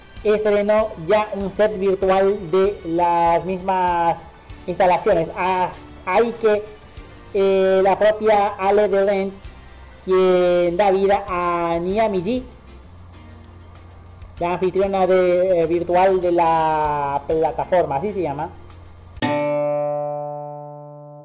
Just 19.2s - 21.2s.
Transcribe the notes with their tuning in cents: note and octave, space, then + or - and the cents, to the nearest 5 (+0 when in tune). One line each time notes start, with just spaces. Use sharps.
D3 +0